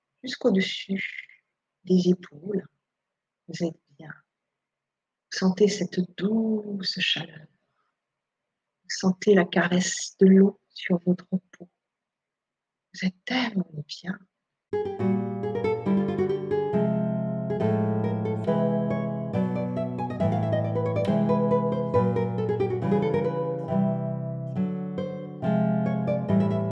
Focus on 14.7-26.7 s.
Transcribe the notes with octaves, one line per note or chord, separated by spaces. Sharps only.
G#4
G4
A#2 G3 F#4
G#4
A#4
A4
D3 G3 E4
F4
F4
F#4
G4
G#4
C3 F3 G#3
G#4
A2 F3 G#3 A4
A#4
A4
C3 E3 G#3 B4
C#5
B2 F#3 D5
D5
E5
G#5
D#5
A2 E3 G#3 E5
F5
E5
D#5
D5
B4
C#5
D5
C3 E3 G#3 C5
B4
B4
C5
A#2 F#3 B4
A#4
A4
G#4
G4
F#4
C#3 E3 G3
G#4
A4
A#4
B4
C3 E3 G3
D3 F#3
C5
C3 F3 G#3
C#5
D5
A2 E3 G3 D#5
E5
E5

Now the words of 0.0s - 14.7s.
jusqu'au-dessus des épaules. Vous êtes bien. Vous sentez cette douce chaleur. Vous sentez la caresse de l'eau sur votre peau. Vous êtes tellement bien.